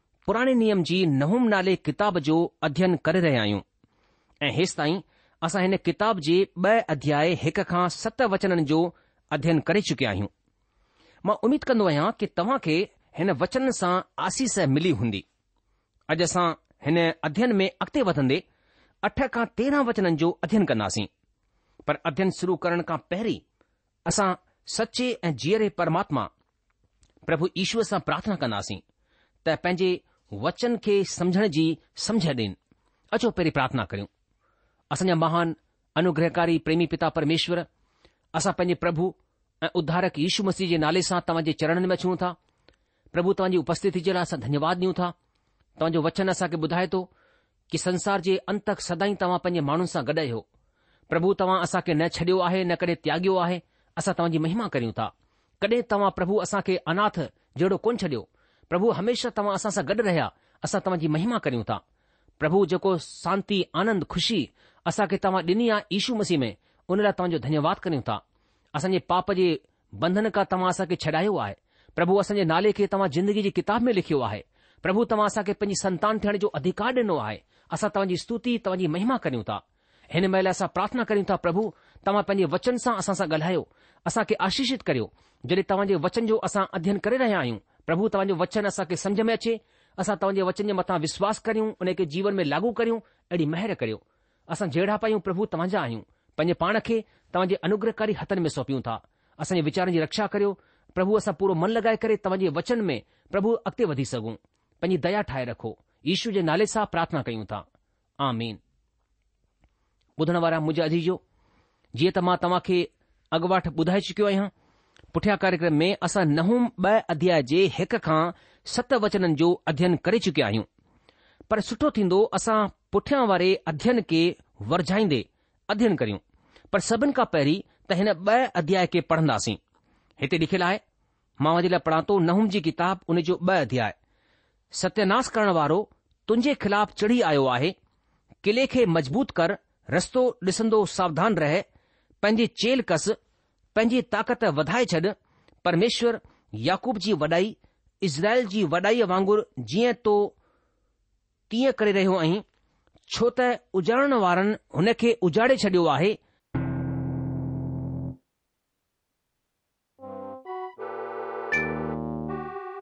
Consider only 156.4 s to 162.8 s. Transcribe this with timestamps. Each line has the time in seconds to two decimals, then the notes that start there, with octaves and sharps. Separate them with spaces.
156.55 F1 C3 E3
160.00 G2 C4
160.46 F#4 B5
160.79 A#2 G4 A4 B4
161.52 D#2 A6 D7
162.28 F#4 G4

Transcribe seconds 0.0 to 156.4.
पुराणे नियम जी नहुम नाले किताब जो अध्यन करे रहिया आहियूं ऐं हेसि ताईं असां हिन किताब जे ॿ अध्याय हिक खां सत वचननि जो अध्ययन करे चुकिया आहियूं मां उमीद कंदो आहियां कि तव्हां खे हिन वचन सां आसीस मिली हूंदी अॼु असां हिन अध्ययन में अॻिते वधंदे अठ खां तेरहं वचननि जो अध्ययन कंदासीं पर अध्ययन शुरू करण खां पहिरीं असां सचे ऐं जीअरे परमात्मा प्रभु ईश्वर सां प्रार्थना कंदासीं त पंहिंजे वचन खे समझण जी समझ ॾेन अचो पहिरीं प्रार्थना करियूं असांजा महान अनुग्रहकारी प्रेमी पिता परमेश्वर असां पंहिंजे प्रभु ऐं उद्धारक यशु मसीह जे नाले सां तव्हांजे चरणन में अचूं था प्रभु तव्हांजी उपस्थिती जे लाइ असां धन्यवाद ॾियूं था तव्हांजो वचन असांखे ॿुधाए थो कि संसार जे अंतक सदाई तव्हां पंहिंजे माण्हुनि सां गॾु आहियो प्रभु तव्हां असांखे न छडि॒यो न कॾहिं त्यागियो आहे असां तव्हांजी महिमा करियूं था कडहिं तव्हां प्रभु असां अनाथ जहिड़ो कोन छडि॒यो प्रभु हमेशा तव्हां असां सां गॾु रहिया असां तव्हांजी महिमा करियूं था प्रभु जेको शांती आनंद खुशी असां तव्हां ॾिनी आहे यीशू मसीहम हुन लाइ तव्हांजो धन्यवाद करियूं था असांजे पाप जे बंधन खां तव्हां असांखे छॾायो आहे प्रभु असांजे नाले खे तव्हां ज़िंदगी जी किताब में लिखियो आहे प्रभु तव्हां असांखे पंहिंजी संतान थियण जो अधिकार ॾिनो आहे असां तव्हांजी स्तुति तव्हांजी महिमा करियूं था हिन महिल असां प्रार्थना करियूं था प्रभु तव्हां पंहिंजे वचन सां असां सां ॻाल्हायो असां खे आशीर्षित करियो जॾहिं तव्हांजे वचन जो असां अध्ययन करे रहिया आहियूं प्रभु तव्हांजो वचन असांखे सम्झ में अचे असां तव्हांजे वचन जे मथां विश्वास करियूं उन खे जीवन में लागू करियूं अहिड़ी महिर करियो असां जहिड़ा पायूं प्रभु तव्हांजा आहियूं पंहिंजे पाण खे तव्हांजे अनुग्रहकारी हथनि में सौंपियूं था असांजे वीचारनि जी रक्षा करियो प्रभु असां पूरो मन लॻाए करे तव्हांजे वचन में प्रभु अॻिते वधी सघूं पंहिंजी दया ठाहे रखो ईशू जे नाले सां प्रार्थना कयूं था आमीन ॿुधण वारा मुंहिंजे अजीजो जीअं त मां तव्हां खे अॻ ॿुधाए चुकियो आहियां पुठियां कार्यक्रम में असां नहूं ब॒ अध्याय जे हिक खां सत वचननि जो अध्ययन करे चुकिया आहियूं पर सुठो थींदो असां पुठियां वारे अध्ययन खे वरझाईंदे अध्यन करियूं पर सभिनी खां पहिरीं त हिन ॿ अध्याय खे पढ़ंदासीं हिते लिखियलु आहे मां वञे लाइ पढ़ातो नहुम जी किताब उन जो ब॒ अध्याय सत्यानास करण वारो तुंहिंजे ख़िलाफ़ चढ़ी आयो आहे किले खे मजबूत कर रस्तो सावधान रहे पंहिंजे चेल कस पंहिंजी ताक़त वधाए छॾ परमेश्वर याकूब जी वॾाई इज़राइल जी वॾाईअ वांगुर जीअं तो तीअं करे रहियो आहीं छो त उजाड़ण वारनि हुन खे उजाड़े छडि॒यो आहे